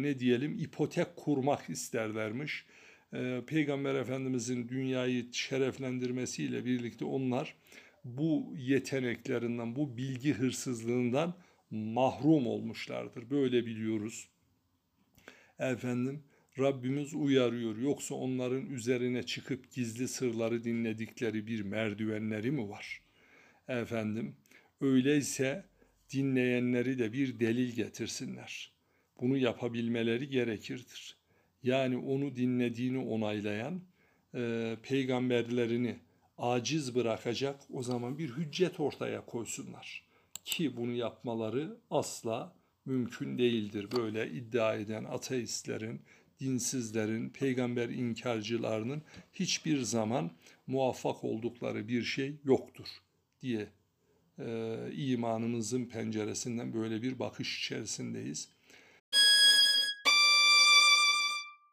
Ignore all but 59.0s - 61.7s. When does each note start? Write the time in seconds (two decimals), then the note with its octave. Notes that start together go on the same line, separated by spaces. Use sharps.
59.14 G#6
60.05 D6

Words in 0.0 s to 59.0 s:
ne diyelim ipotek kurmak isterlermiş. E, Peygamber Efendimizin dünyayı şereflendirmesiyle birlikte onlar bu yeteneklerinden, bu bilgi hırsızlığından mahrum olmuşlardır. Böyle biliyoruz. Efendim Rabbimiz uyarıyor. Yoksa onların üzerine çıkıp gizli sırları dinledikleri bir merdivenleri mi var? Efendim öyleyse dinleyenleri de bir delil getirsinler. Bunu yapabilmeleri gerekirdir. Yani onu dinlediğini onaylayan e, peygamberlerini aciz bırakacak o zaman bir hüccet ortaya koysunlar. Ki bunu yapmaları asla mümkün değildir. Böyle iddia eden ateistlerin, dinsizlerin, peygamber inkarcılarının hiçbir zaman muvaffak oldukları bir şey yoktur diye e, imanımızın penceresinden böyle bir bakış içerisindeyiz.